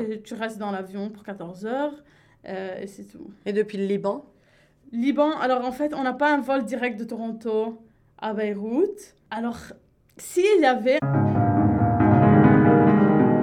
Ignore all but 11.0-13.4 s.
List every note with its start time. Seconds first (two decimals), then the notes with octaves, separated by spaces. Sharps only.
11.02 C#3
11.13 G#2 B2
11.35 G2 A#2
11.57 E2 G#2
11.78 G2 A#2
12.00 G#2 B2
12.11 A#2 C#3
12.22 E3 G#3
12.33 D#3 G3
12.44 G#3 B3
12.55 B3
12.65 G3 A#3
12.87 E3 G#3
12.97 D#3 G3
13.08 D#3 G3
13.19 B2 D#3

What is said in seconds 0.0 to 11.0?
tu, tu restes dans l'avion pour 14 heures euh, et c'est tout. Et depuis le Liban? Liban, alors en fait, on n'a pas un vol direct de Toronto à Beyrouth. Alors, s'il y avait